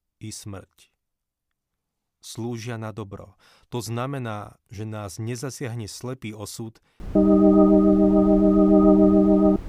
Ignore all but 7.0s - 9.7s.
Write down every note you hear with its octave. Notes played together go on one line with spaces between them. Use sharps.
G3 D#4